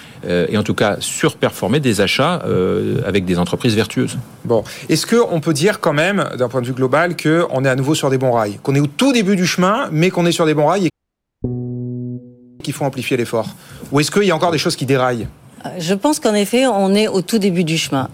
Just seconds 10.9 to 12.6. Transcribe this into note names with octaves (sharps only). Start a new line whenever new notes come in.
B2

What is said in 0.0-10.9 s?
euh, et en tout cas surperformer des achats euh, avec des entreprises vertueuses. Bon, est-ce qu'on peut dire quand même, d'un point de vue global, qu'on est à nouveau sur des bons rails? Qu'on est au tout début du chemin, mais qu'on est sur des bons rails et